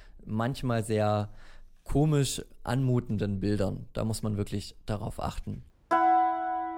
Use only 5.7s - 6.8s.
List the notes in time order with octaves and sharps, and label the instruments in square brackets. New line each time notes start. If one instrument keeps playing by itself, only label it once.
[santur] E4 F#5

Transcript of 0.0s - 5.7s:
manchmal sehr komisch anmutenden Bildern. Da muss man wirklich darauf achten.